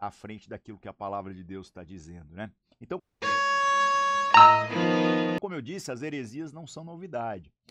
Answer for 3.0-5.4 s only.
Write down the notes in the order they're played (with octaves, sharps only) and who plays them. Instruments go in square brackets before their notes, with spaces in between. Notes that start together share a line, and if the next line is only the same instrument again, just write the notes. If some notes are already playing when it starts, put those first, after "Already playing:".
[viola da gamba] C#5
[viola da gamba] A2 D#5 [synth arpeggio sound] A#5 E6
[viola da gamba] D#3 F3 B3